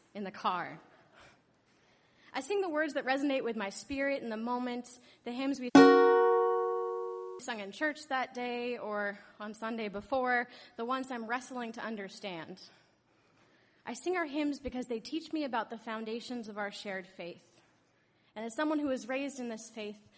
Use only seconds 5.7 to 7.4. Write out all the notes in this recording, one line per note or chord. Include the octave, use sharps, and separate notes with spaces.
C#4 F#4 A#4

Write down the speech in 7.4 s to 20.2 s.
sung in church that day or on Sunday before, the ones I'm wrestling to understand. I sing our hymns because they teach me about the foundations of our shared faith. And as someone who was raised in this faith,